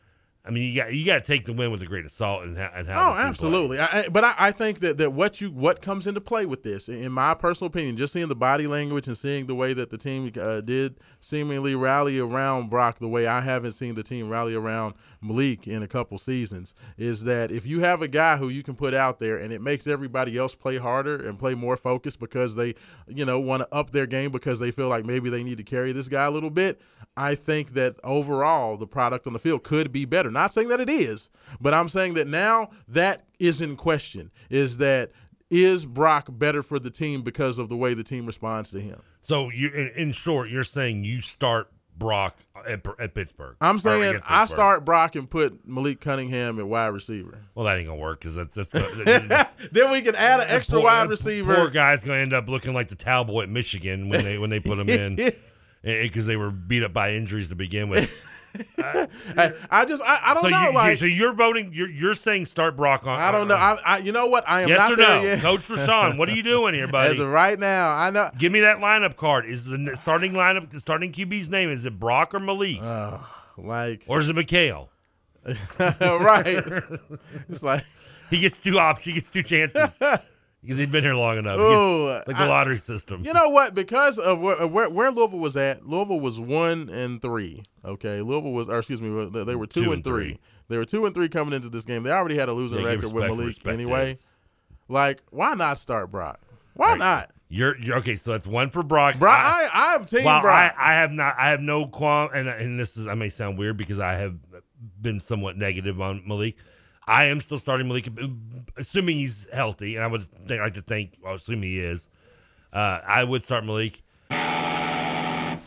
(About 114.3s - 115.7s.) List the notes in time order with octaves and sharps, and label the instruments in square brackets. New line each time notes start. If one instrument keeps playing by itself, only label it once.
[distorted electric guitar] E2 D3